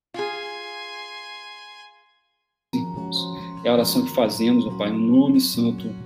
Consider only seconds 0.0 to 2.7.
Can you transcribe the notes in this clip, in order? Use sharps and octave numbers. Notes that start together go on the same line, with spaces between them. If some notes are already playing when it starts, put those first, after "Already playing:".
F4 G#4 G#5 C6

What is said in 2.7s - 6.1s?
irmãos. É a oração que fazemos, ó Pai, no nome santo